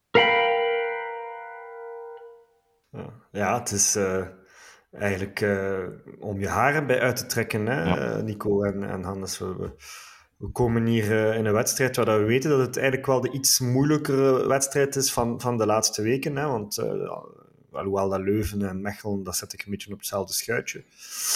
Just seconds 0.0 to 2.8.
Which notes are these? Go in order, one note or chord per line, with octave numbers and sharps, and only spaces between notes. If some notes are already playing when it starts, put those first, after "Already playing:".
A#4 B4 F5 G5 B5